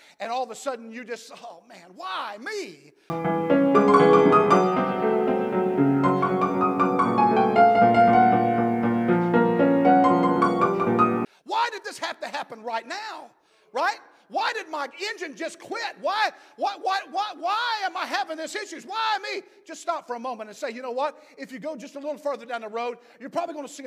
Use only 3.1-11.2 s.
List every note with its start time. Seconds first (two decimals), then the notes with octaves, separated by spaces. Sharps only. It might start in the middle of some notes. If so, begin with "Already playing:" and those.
Already playing: E3 D6
3.24 E3
3.50 C#4
3.75 G#3 D6
3.88 C6
3.94 C#6
3.99 E3
4.13 D6
4.25 C3
4.32 D#6
4.51 F#3 D6
4.76 C4
5.02 A3
5.28 C4
5.52 F#3
5.78 C#3
6.04 F#3 C6
6.22 C#6
6.29 F#3
6.41 D6
6.54 F#3
6.61 D#6
6.79 F#3 D6
6.99 C#6
7.05 A#2
7.18 G#5
7.31 A3
7.36 G5
7.56 A3 F5
7.75 F5
7.81 A#2
7.94 F5
8.07 A#2
8.13 F#5
8.32 A#2
8.58 A#2
8.83 A#2
9.08 F3
9.34 A#3
9.59 C#4
9.85 C#4 F#5
10.04 C6
10.10 F3
10.23 C6
10.35 F3
10.42 C#6
10.60 G3 D6
10.80 D6
10.87 A#2
10.99 D#6